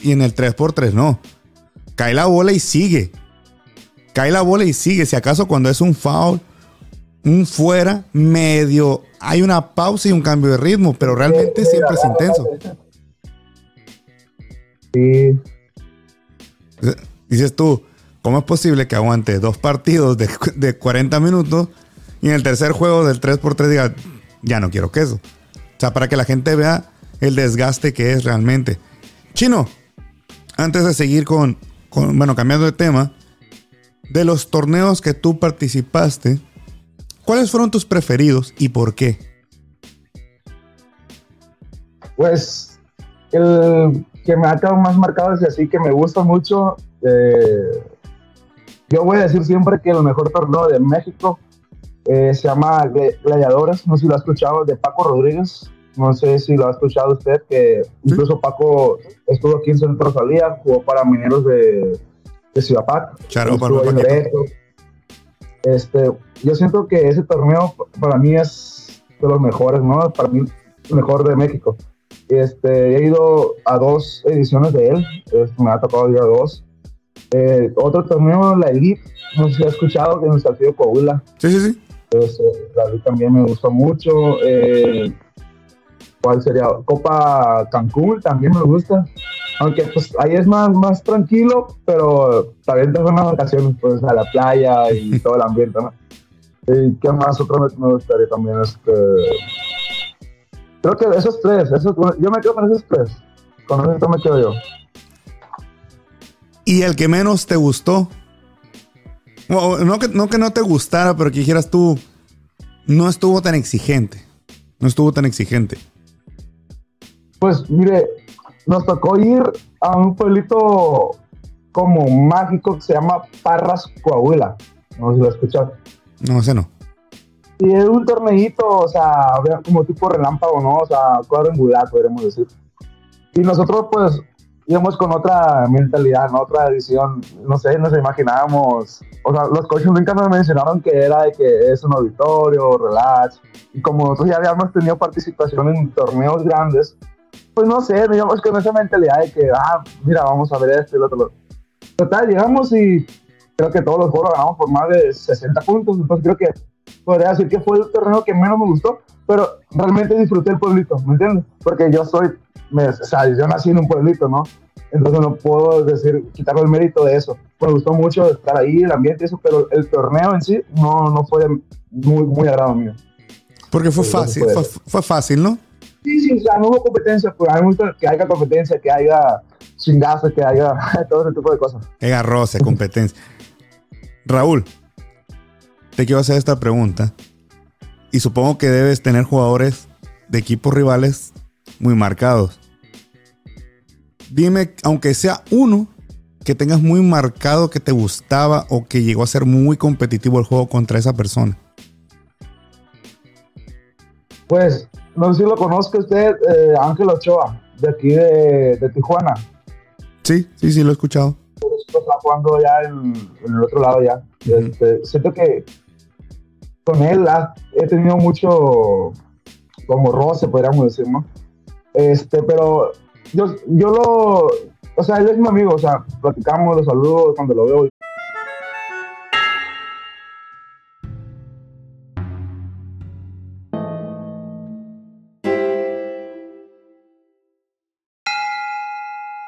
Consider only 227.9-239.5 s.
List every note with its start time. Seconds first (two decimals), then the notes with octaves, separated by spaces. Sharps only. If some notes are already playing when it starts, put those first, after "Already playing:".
228.02 E5
228.17 F5
228.35 A4
228.47 C#5
228.61 F#5
228.73 A5
228.90 F#4
229.33 E6 G#6 A#6 C7 F7
231.03 A2 C3
232.17 F#2
233.01 C#3
233.73 G#2 E3 A3 D#5
235.44 E4 F4 G4 C5 E5
238.26 G#5 F6 B6 C7 D#7 E7